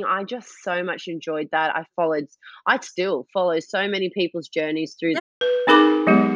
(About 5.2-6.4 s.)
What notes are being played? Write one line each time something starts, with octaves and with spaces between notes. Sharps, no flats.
B4
C4 D#4 G#4 A#4 B5 D6
F#3 G#3 B3 G4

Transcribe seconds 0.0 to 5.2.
I just so much enjoyed that. I followed. I still follow so many people's journeys through Yeah.